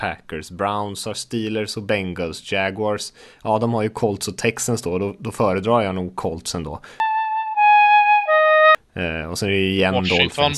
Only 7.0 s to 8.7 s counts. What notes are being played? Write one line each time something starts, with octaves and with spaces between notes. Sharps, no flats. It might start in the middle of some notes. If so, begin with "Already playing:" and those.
Already playing: A5
G#5
D#5